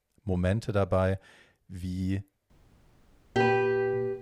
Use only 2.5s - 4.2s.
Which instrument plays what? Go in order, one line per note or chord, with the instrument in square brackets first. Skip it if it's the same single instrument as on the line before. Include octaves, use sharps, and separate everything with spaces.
[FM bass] A#2 [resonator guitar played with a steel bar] G4 B4